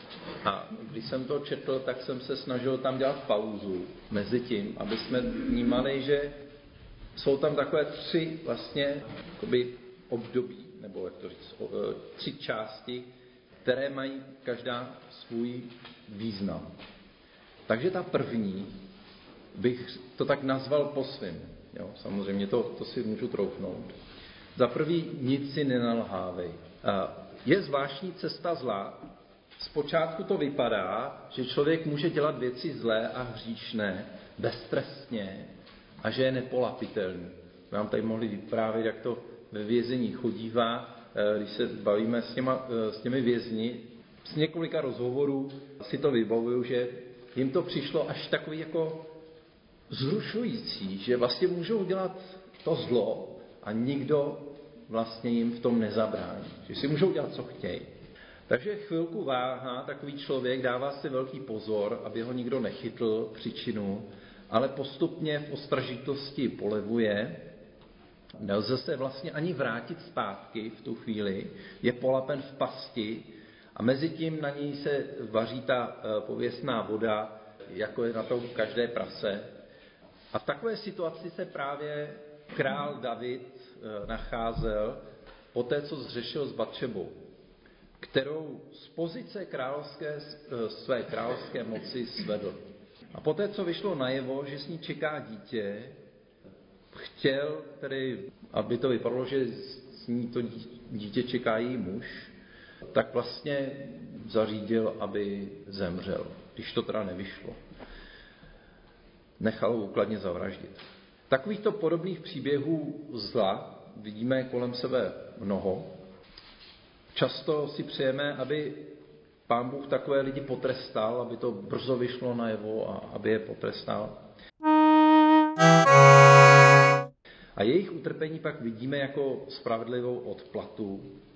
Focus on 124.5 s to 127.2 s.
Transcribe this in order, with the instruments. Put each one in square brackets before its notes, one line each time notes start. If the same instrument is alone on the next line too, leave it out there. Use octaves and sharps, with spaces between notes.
[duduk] D#4
[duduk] E3 [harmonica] E4 G4
[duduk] C#3 [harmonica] B3 C#4 C#5